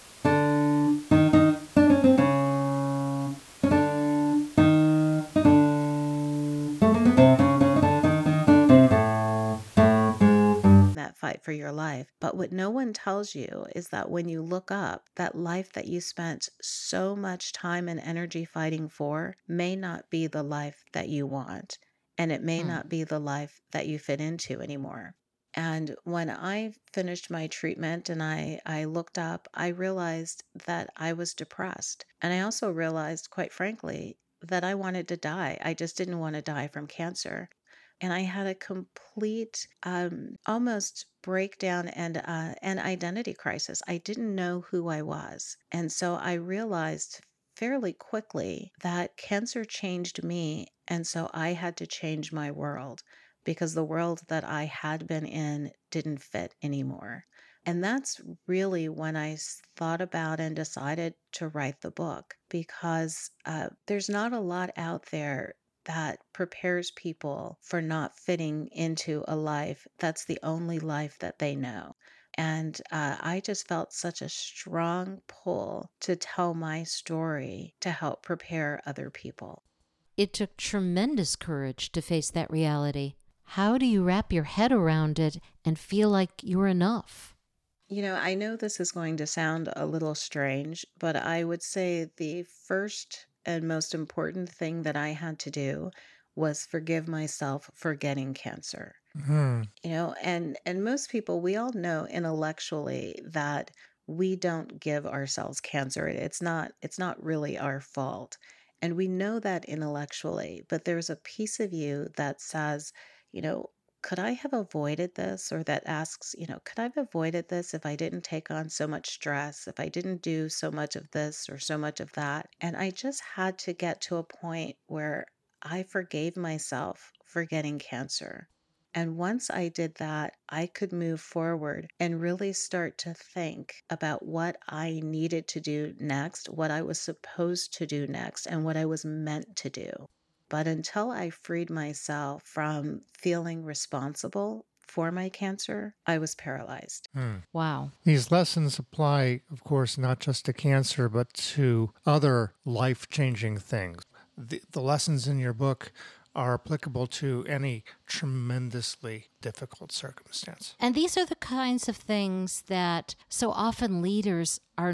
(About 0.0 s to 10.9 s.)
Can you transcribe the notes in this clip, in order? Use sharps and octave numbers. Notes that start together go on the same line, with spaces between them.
D3 D4
D#3 D#4
D#3 D#4
D4
C#4
C4
C#3 C#4
C#4
D3 D4
D#3 D#4
D#4
D3 D4
A3
A#3
B3
C3 C4
C#3 C#4
C#3 C#4
D#4
D3 D4
D#3 D#4
D#3 D#4
D3 D4
C3 C4
A2 A3
A2 A3
G#2 G#3
G2 G3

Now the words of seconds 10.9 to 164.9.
that fight for your life. But what no one tells you is that when you look up, that life that you spent so much time and energy fighting for may not be the life that you want. And it may not be the life that you fit into anymore. And when I finished my treatment and I, I looked up, I realized that I was depressed. And I also realized, quite frankly, that I wanted to die. I just didn't want to die from cancer. And I had a complete, um, almost breakdown and uh, an identity crisis. I didn't know who I was. And so I realized fairly quickly that cancer changed me. And so I had to change my world because the world that I had been in didn't fit anymore. And that's really when I thought about and decided to write the book because uh, there's not a lot out there that prepares people for not fitting into a life that's the only life that they know. And uh, I just felt such a strong pull to tell my story to help prepare other people. It took tremendous courage to face that reality. How do you wrap your head around it and feel like you're enough? You know, I know this is going to sound a little strange, but I would say the first and most important thing that I had to do was forgive myself for getting cancer. Mm-hmm. You know, and and most people we all know intellectually that we don't give ourselves cancer. It's not it's not really our fault. And we know that intellectually, but there's a piece of you that says, you know, could I have avoided this? Or that asks, you know, could I have avoided this if I didn't take on so much stress, if I didn't do so much of this or so much of that? And I just had to get to a point where I forgave myself for getting cancer. And once I did that, I could move forward and really start to think about what I needed to do next, what I was supposed to do next, and what I was meant to do. But until I freed myself from feeling responsible for my cancer, I was paralyzed. Hmm. Wow. These lessons apply, of course, not just to cancer, but to other life changing things. The, the lessons in your book are applicable to any tremendously difficult circumstance. And these are the kinds of things that so often leaders are